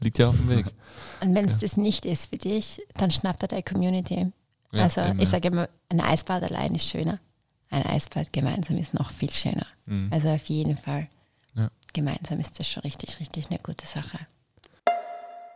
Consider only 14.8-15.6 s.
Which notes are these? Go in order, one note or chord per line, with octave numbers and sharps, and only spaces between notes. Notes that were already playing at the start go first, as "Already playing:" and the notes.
F5